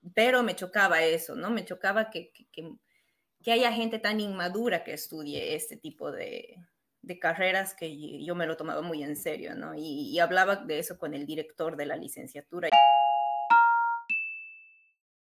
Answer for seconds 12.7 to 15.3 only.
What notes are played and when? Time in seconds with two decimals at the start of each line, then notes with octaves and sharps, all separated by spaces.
12.72 F5 G#5 F7
13.50 A#5 F6
14.10 E7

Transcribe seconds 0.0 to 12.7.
pero me chocaba eso, ¿no? Me chocaba que, que, que, haya gente tan inmadura que estudie este tipo de, de, carreras que yo me lo tomaba muy en serio, ¿no? Y, hablaba de eso con el director de la licenciatura.